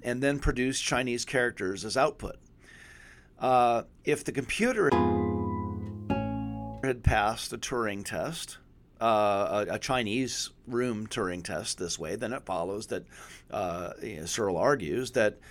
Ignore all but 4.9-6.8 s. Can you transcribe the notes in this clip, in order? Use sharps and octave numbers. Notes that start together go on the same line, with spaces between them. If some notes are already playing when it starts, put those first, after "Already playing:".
F2 G#2 B3 F4 G#4 B5
A1 C#4 G#5